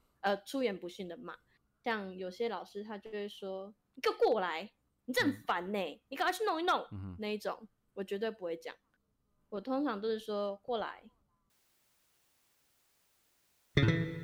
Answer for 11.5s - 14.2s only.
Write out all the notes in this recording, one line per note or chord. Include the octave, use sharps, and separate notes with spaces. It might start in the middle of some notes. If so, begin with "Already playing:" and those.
C#3
A2
E3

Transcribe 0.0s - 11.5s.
呃，出言不逊的骂。像有些老师他就会说：“你给我过来。”你这很烦呢、你赶快去弄一弄、嗯、那一种，我绝对不会讲。我通常都是说过来，